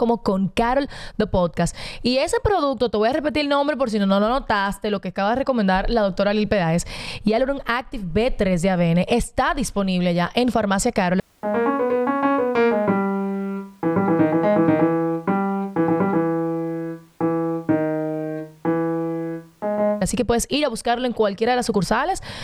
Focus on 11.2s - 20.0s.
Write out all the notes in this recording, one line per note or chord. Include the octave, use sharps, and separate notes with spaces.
G#3
A#3
C#4
B3
B3
C#4
C#4
B3
A#3
G#3
G3
E3
G3
E3
D#3
E3
G#3
E3
D#3
E3
G3
E3
E3
G3
E3
E3
D#3
E3
G#3
G#3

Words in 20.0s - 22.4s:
Así que puedes ir a buscarlo en cualquiera de las sucursales